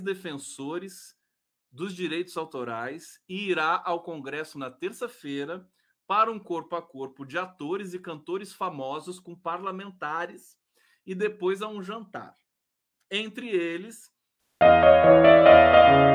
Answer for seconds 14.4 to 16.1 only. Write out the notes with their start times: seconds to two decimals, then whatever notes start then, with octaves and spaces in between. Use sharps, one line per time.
14.61 E2 D#5 F5
14.83 C#5 D#5
15.03 E3 C#5 D#5
15.24 D5 E5
15.46 E2 D#5 F5
15.73 D#5 F5
15.87 C#3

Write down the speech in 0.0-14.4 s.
defensores dos direitos autorais e irá ao Congresso na terça-feira para um corpo a corpo de atores e cantores famosos com parlamentares e depois a um jantar. Entre eles